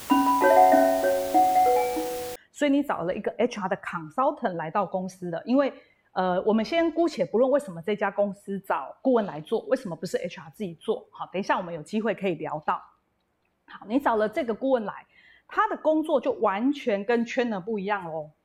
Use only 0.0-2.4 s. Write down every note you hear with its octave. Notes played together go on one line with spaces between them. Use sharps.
C#4 B5
B5
F#4 C#5 A5
E5
F#5
C#4 E5
F#4 C#5
E4 F#5
F#5
B4
G#5
E4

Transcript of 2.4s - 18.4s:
所以你找了一个 HR 的 consultant 来到公司的。因为，呃，我们先姑且不论为什么这家公司找顾问来做，为什么不是 HR 自己做？好，等一下我们有机会可以聊到。好，你找了这个顾问来，他的工作就完全跟 trainer 不一样哦。